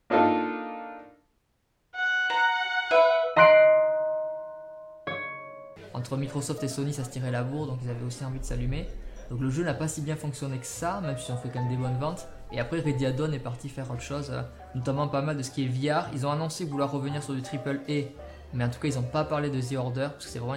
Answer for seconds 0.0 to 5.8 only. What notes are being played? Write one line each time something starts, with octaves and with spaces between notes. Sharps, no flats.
A#3 D4 D#4 F4 A4
F#5
A#5
B4 E5
D#5 A#5 C6 F#6 C7 D7
C#5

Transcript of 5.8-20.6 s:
entre Microsoft et Sony ça se tirait la bourre, donc ils avaient aussi envie de s'allumer. Donc le jeu n'a pas si bien fonctionné que ça, même si on fait quand même des bonnes ventes. Et après Ready Dawn est parti faire autre chose, euh, notamment pas mal de ce qui est VR. Ils ont annoncé vouloir revenir sur du triple A, mais en tout cas ils n'ont pas parlé de The Order, parce que c'est vraiment